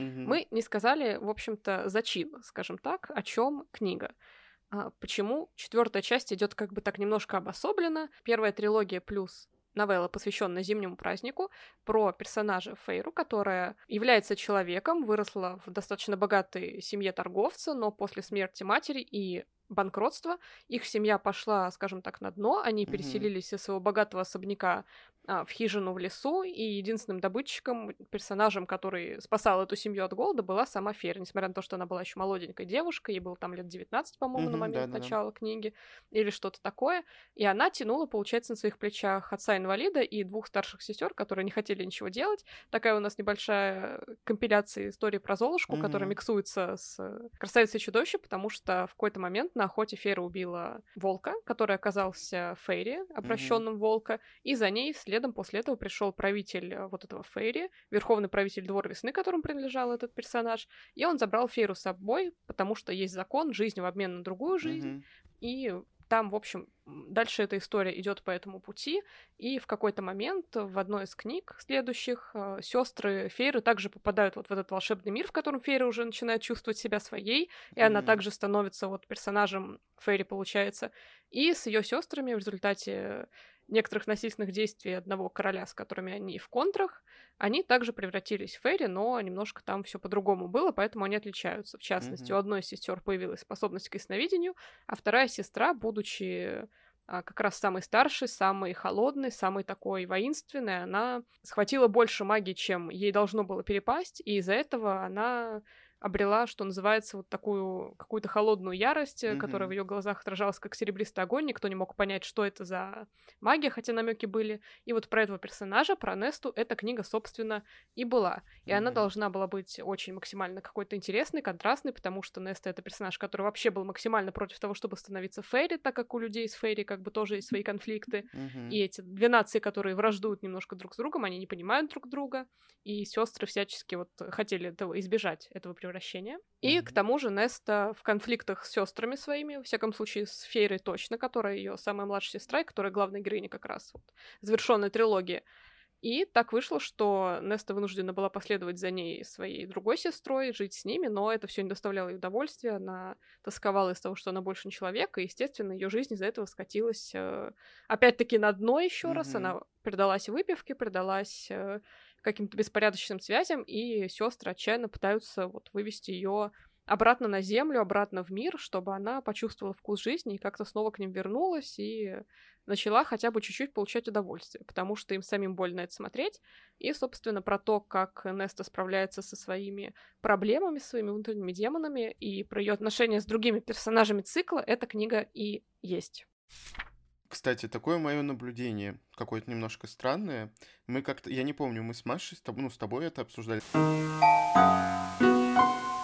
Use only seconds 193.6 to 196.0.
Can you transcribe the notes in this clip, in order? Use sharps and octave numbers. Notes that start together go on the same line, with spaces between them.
D#3
F5 G#5 A5
F#2 F5 F#5 D#6
B3 F#4
F#5 C6